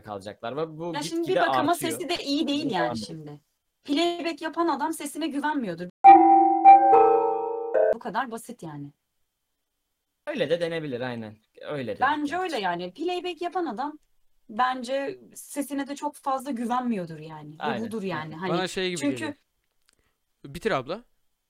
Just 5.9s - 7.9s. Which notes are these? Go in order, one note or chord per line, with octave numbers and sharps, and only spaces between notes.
E4 F4 F#5 G5
C#5 G5
A4 A#4 A5 A#5 D6
A4 C5 C#5 D#5 E5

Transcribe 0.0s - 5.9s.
kalacaklar ve bu ya şimdi bir bakıma artıyor. sesi de iyi değil yani şimdi. Playback yapan adam sesine güvenmiyordur.